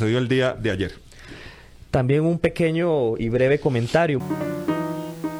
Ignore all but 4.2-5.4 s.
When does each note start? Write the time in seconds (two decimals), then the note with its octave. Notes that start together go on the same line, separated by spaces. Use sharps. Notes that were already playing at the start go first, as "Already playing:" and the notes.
Already playing: F#2 D3
4.30 D#4
4.41 F3 D4
4.68 E3 D#4
4.96 E3
5.24 D#4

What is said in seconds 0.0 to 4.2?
se dio el día de ayer. También un pequeño y breve comentario.